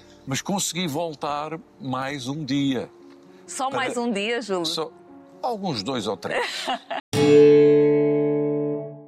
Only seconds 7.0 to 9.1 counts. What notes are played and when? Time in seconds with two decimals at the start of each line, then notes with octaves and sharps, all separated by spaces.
7.13 D3 A3 C#4